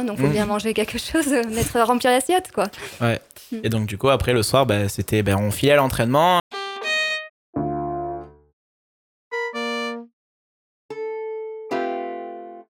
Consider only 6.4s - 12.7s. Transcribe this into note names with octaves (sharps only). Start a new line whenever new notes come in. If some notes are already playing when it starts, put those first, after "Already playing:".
G4
D#5
D2 F4
A#4 B5
A#3 D5
A4
A3 C4 F4 G4 B4